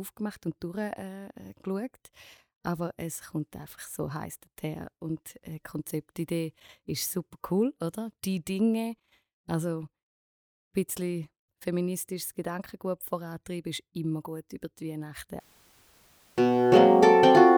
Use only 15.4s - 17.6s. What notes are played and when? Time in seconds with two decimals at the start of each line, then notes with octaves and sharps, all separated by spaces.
16.38 B2
16.72 F#3 G#3 A#3 C4
17.02 A4 A#4 D6
17.23 C4 D5 G5
17.35 F4 F#4